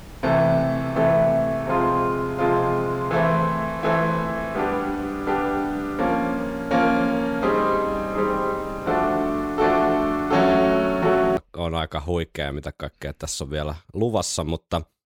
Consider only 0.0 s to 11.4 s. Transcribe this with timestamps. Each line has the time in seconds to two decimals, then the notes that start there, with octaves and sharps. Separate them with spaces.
0.23 C3 E3 A3
0.96 C3 E3 A3
1.67 C3 F3 G#3 C4 F4
2.39 C3 F3 G#3 C4 F4
3.11 E3 A3 C4 E4
3.83 E3 A3 C4 E4
4.55 G3 B3 D4 G4
5.27 G3 B3 D4 G4
5.98 F3 A#3 C#4
6.71 F3 A#3 C#4
7.42 G3 C4 D#4 G#4
8.14 G3 C4 D#4 G#4
8.86 F3 A3 D4 F#4 A4
9.58 F3 A3 D4 F#4 A4
10.30 F#3 A3 C#4 F#4 A4
11.02 F#3 A3 C#4 F#4 A4